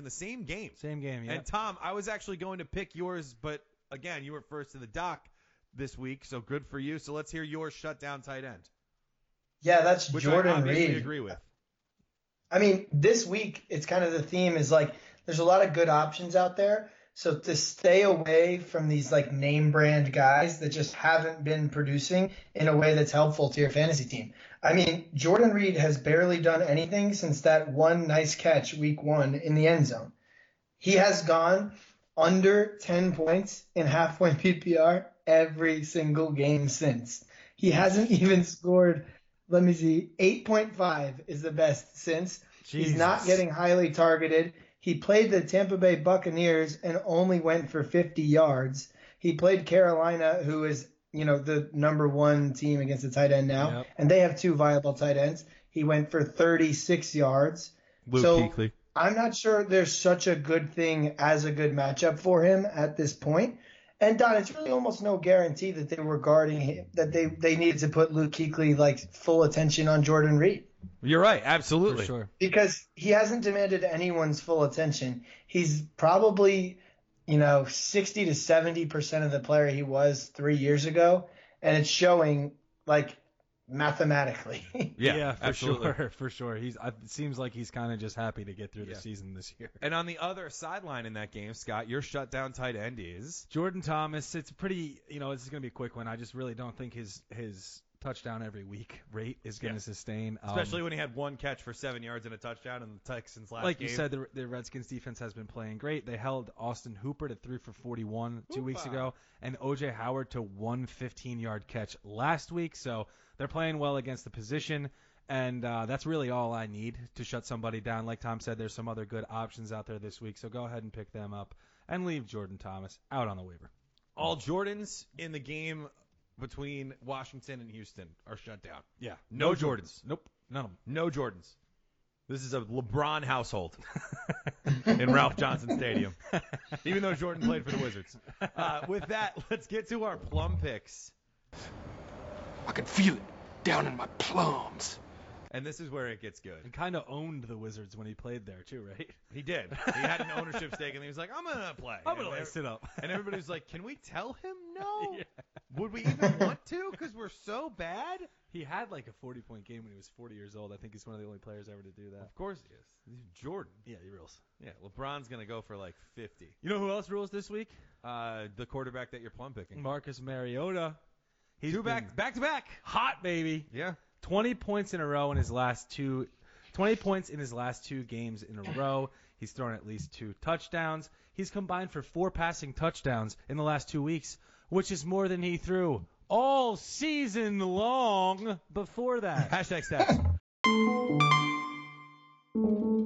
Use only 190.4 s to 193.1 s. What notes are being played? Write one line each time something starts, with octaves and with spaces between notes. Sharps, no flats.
A3 C6
B3
D3
D6
C6
A3
G#3
A3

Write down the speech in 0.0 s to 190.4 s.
the same game. Same game, yeah. And Tom, I was actually going to pick yours, but again, you were first to the dock this week, so good for you. So let's hear your shutdown tight end, Yeah, that's which I Jordan obviously Reed. agree with. I mean, this week it's kind of the theme is like there's a lot of good options out there. So to stay away from these like name brand guys that just haven't been producing in a way that's helpful to your fantasy team. I mean, Jordan Reed has barely done anything since that one nice catch week one in the end zone. He has gone under 10 points in half point PPR every single game since. He hasn't even scored, let me see, 8.5 is the best since. He's not getting highly targeted. He played the Tampa Bay Buccaneers and only went for 50 yards. He played Carolina, who is, you know, the number one team against the tight end now, Yep. and they have two viable tight ends. He went for 36 yards. Luke So-. I'm not sure there's such a good thing as a good matchup for him at this point. And Don, it's really almost no guarantee that they were guarding him, that they, they needed to put Luke Kuechly like full attention on Jordan Reed You're right, For absolutely. sure. because he hasn't demanded anyone's full attention. He's probably, you know, 60 to 70 percent of the player he was three years ago, and it's showing like mathematically. Yeah, for absolutely. sure, for sure. He's. I- It seems like he's kind of just happy to get through Yeah. the season this year. And on the other sideline in that game, Scott, your shutdown tight end is Jordan Thomas, it's pretty. You know, this is going to be a quick one. I just really don't think his his touchdown every week rate is going to Yeah. sustain. Um, especially when he had one catch for seven yards and a touchdown in the Texans last like game. you said, the, the Redskins defense has been playing great. They held Austin Hooper to three for 41 two weeks ago, and OJ Howard to one 15-yard catch last week. So they're playing well against the position, and uh, that's really all I need to shut somebody down. Like Tom said, there's some other good options out there this week, so go ahead and pick them up and leave Jordan Thomas out on the waiver. all Jordans in the game between Washington and Houston are shut down. Yeah, No Jordans. Nope, none of them. No Jordans. This is a LeBron household in Ralph Johnson Stadium, even though Jordan played for the Wizards. Uh, with that, let's get to our plum picks. I can feel it down in my plums. And this is where it gets good. He kind of owned the Wizards when he played there too, right? He did. He had an ownership stake, and he was like, "I'm gonna play." I'm gonna And lace it up. And everybody was like, "Can we tell him no? Yeah. Would we even want to? Because we're so bad." He had like a 40 point game when he was 40 years old. I think he's one of the only players ever to do that. Of course he is. He's Jordan. Yeah, he rules. Yeah, LeBron's gonna go for like 50. You know who else rules this week? Uh, the quarterback that you're plum picking. Marcus Mariota. He's Two back, back to back. hot, baby. Yeah. 20 points in a row in his last two 20 points in his last two games in a row. He's thrown at least two touchdowns. He's combined for four passing touchdowns in the last two weeks, which is more than he threw all season long before that. Hashtag stats.